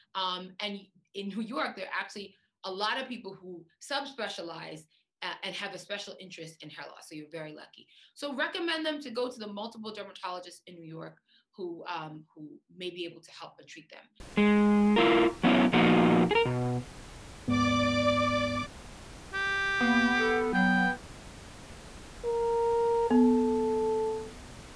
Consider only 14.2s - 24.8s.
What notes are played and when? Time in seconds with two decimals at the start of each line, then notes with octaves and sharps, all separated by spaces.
14.37 G#3
14.96 E4 F4 A#4
15.43 F#3 B3 C#4 E4
15.73 A#2 F3 A#3 B3 D#4 F#4
16.31 G#4 A#4
16.45 B2
17.48 D#2 G#2 B3 D5 D6
19.34 G4
19.80 A#3 B3
20.17 A4
20.54 F#3 G5
22.25 A#4
23.11 B3 A4